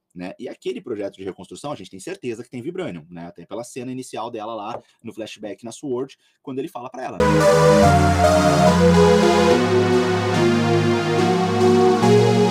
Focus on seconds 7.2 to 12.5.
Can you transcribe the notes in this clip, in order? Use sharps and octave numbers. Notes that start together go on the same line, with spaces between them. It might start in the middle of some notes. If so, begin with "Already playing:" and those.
Already playing: D#2 D#3 G#3 B4
D5
F2 D3 F#3 F5
D#5
F2 F3 G#3 B4
G#4
F4
G#2 F3 B3 F#4
F#4
G#2 D#3 A#3 F4
G#2 F3 A#3 F#4
F#4
A#2 F#3 A#3 G#4